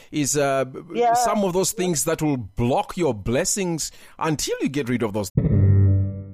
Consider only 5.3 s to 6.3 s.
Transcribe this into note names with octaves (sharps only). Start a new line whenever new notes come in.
C3
D3
G2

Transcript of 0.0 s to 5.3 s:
is uh, yeah. some of those things that will block your blessings until you get rid of those